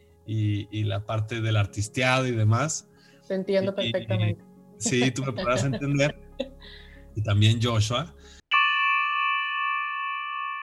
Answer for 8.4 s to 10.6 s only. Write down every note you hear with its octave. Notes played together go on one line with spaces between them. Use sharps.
C#6 D6 A6 D7 E7 F#7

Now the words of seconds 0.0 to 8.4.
y, la parte del artisteado y demás. Te entiendo perfectamente. sí, tú me podrás entender. Y también Joshua.